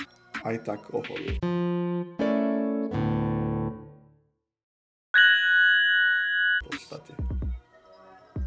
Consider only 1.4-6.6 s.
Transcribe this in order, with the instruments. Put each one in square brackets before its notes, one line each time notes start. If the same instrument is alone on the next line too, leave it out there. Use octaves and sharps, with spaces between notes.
[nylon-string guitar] F3
A3 C#4 E4 A4 A#4 D5
D2 A2 D3 F#3 B3
[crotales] F#6 G#6 A#6 F#7